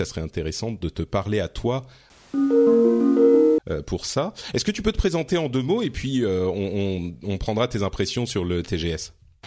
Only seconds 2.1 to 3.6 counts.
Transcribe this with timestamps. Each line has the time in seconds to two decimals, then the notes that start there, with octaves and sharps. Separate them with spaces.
2.34 C#4
2.50 A#4
2.67 A#3
2.84 F4
3.00 C#4
3.17 A#4
3.34 D#4